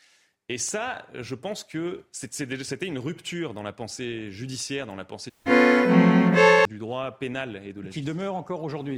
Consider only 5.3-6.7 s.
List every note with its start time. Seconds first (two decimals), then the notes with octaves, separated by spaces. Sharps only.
5.47 B3 C#4 F4 A4 B4
5.87 F3 F#3 A3 C4
6.34 A4 C5 C#5 A5